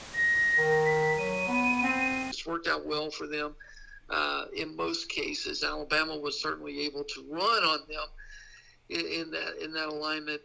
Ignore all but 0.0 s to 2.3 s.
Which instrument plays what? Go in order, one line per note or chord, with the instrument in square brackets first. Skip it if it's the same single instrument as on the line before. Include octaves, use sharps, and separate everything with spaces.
[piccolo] A#6
[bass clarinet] D#3
[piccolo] B6
[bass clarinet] F#3 [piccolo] D#7
[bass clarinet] B3
C4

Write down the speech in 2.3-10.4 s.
It's worked out well for them uh, in most cases. Alabama was certainly able to run on them in, in that in that alignment.